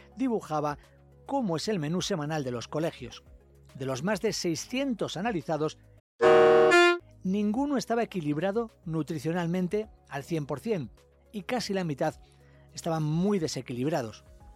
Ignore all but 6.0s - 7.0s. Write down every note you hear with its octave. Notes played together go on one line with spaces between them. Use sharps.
A#2 D#3 F#4
F4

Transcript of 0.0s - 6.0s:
dibujaba cómo es el menú semanal de los colegios. De los más de 600 analizados,